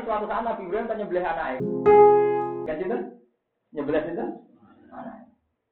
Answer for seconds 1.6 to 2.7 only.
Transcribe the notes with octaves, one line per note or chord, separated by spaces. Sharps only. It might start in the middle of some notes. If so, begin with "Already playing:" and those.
Already playing: C3 F3 G#3
G#4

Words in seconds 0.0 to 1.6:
suatu saat Nabi Ibrahim tanya nyembelih anaknya